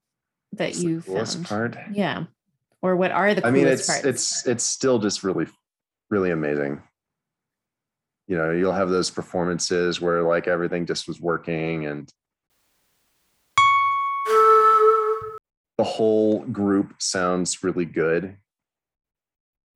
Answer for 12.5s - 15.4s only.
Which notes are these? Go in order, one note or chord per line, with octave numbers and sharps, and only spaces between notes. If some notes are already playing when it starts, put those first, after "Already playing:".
C#6
A4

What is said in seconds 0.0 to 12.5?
that It's the coolest found? part. Yeah. Or what are the I mean, it's parts? it's it's still just really, really amazing. You know, you'll have those performances where like everything just was working and